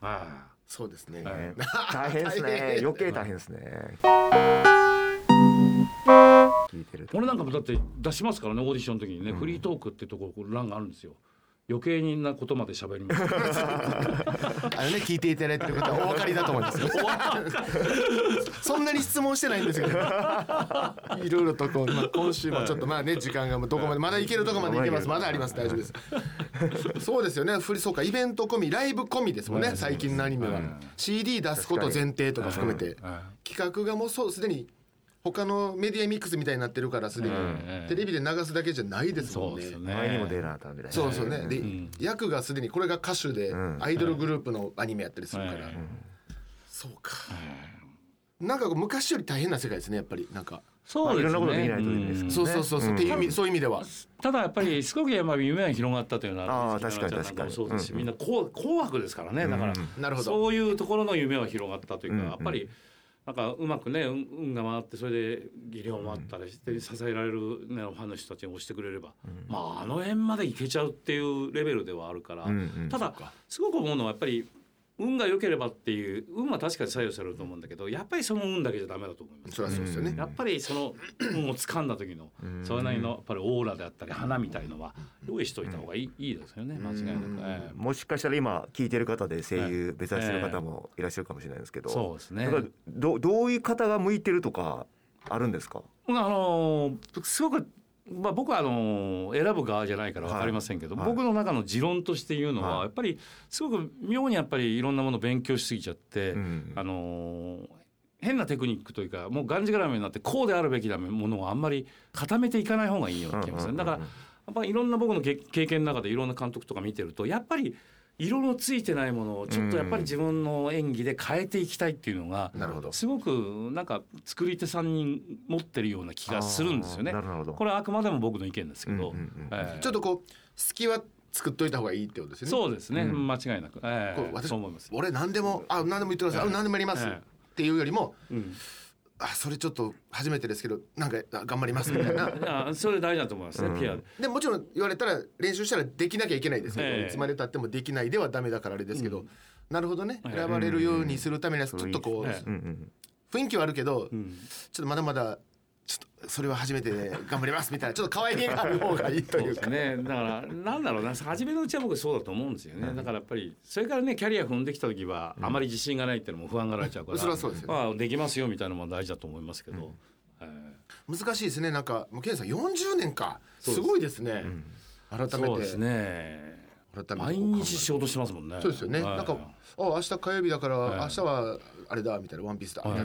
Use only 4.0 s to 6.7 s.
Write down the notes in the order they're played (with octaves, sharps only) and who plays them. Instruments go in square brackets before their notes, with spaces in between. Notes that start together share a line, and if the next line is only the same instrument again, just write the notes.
[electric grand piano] F#4 D#5 [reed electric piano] F#5 A#5
[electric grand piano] C2 [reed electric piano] A#4 F#5
[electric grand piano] G4 G#5 [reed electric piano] F#6
[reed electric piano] C#3 G3 B3 [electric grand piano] A#5
[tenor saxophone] C4 [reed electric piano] D#5 B5 C#6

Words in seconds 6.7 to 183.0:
聞いてると。俺なんかもだって出しますからねオーディションの時にね、フリートークっていうところ欄があるんですよ余計になことまで喋ります。あのね聞いていただいてる方はお分かりだと思いますよ。そんなに質問してないんですけど。いろいろとこう、まあ、今週もちょっとまあね時間がもうどこまでまだいけるとこまでいけます。まだあります。大丈夫です。そうですよね。フリそうか。イベント込みライブ込みですもんね。最近のアニメは。CD 出すこと前提とか含めて。企画がもうそうすでに他のメディアミックスみたいになってるからすでに。テレビで流すだけじゃないですもんね。そうですよね。前にも出なかったみたいなそうそうね。で、役がすでにこれが歌手でん。アイドルグループのアニメやったりするから、はいそうか、なんか昔より大変な世界ですねやっぱり。なんか、そうですね。まあいろんなことできないといけないですうん。そうそうそうそう、っていう意味そういう意味では。ただやっぱりすごくやっぱり夢が広がったというのはあー確かに確かに。そうですし、みんな紅紅白ですからねだから、なるほど。そういうところの夢は広がったというか、やっぱりなんかうまくね運運が回ってそれで技量もあったりして支えられる、ね、ファンの人たちが押してくれれば、まああの辺までいけちゃうっていうレベルではあるから、ただすごく思うのはやっぱり運が良ければっていう運は確かに左右されると思うんだけどやっぱりその運だけじゃダメだと思います。そそうですよね、やっぱりその運を掴んだ時のそれなりのやっぱりオーラであったり花みたいのは用意しといた方がいい,、いいですよね間違いなく、ええ。もしかしたら今聞いてる方で声優目指してる方もいらっしゃるかもしれないですけど、そうですね。だからどどういう方が向いてるとかあるんですか？あのーすごく、まあ、僕はあのー選ぶ側じゃないから分かりませんけど、はい。僕の中の持論として言うのは、はい。やっぱりすごく妙にやっぱりいろんなものを勉強しすぎちゃって、うんあのー変なテクニックというかもうがんじがらめになってこうであるべきなものをあんまり固めていかない方がいいような気がする、うんうんうんうん。だからやっぱりいろんな僕のけ経験の中でいろんな監督とか見てるとやっぱり色のついてないものをちょっとやっぱり自分の演技で変えていきたいっていうのが、なるほど。すごくなんか作り手さんに持ってるような気がするんですよね。あー。なるほど。これはあくまでも僕の意見ですけど、うんうんうん。ええ。ちょっとこう隙は作っといた方がいいってことですよね。そうですね、間違いなく、ええ。こう私そう思います。俺何でもあ何でも言ってください、あ何でもやります、ええっていうよりもうんあそれちょっと初めてですけどなんかあ頑張りますみたいな。あそれ大事だと思いますね、ピア。で。でもちろん言われたら練習したらできなきゃいけないですけど、ええ。いつまでたってもできないではダメだからあれですけど、なるほどねええ選ばれるようにするためにはちょっとこう、ええうん。うん。雰囲気はあるけど、ん。ちょっとまだまだちょっとそれは初めてで頑張りますみたいなちょっと可愛げがある方がいいというか。ね、だからなんだろうな初めのうちは僕そうだと思うんですよね、だからやっぱりそれからねキャリア踏んできた時はあまり自信がないっていうのも不安がられちゃうから、それはそうですよね。まあ、できますよみたいなのも大事だと思いますけど、え難しいですね。なんかもうケンさん40年か。す。ごいですね、改めて。えそうですね。改めてこう毎日仕事してますもんね。そうですよね、はい。なんかあ明日火曜日だから、はい。明日はあれだみたいなワンピースだ。みたい。